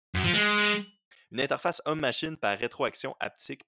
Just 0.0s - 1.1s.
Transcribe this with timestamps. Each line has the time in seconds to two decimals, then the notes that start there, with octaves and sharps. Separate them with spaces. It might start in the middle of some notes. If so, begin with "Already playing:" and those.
0.15 F#2
0.24 F3
0.34 G#3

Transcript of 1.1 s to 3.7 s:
Une interface homme-machine par rétroaction haptique.